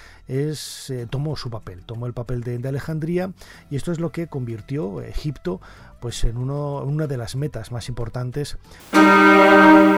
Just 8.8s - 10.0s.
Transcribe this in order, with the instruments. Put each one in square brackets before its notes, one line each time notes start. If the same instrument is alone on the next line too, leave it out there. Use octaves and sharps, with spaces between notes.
[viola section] G3 [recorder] D#4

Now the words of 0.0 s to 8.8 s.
es, eh, tomó su papel, tomó el papel de, Alejandría y esto es lo que convirtió Egipto pues, en uno, una de las metas más importantes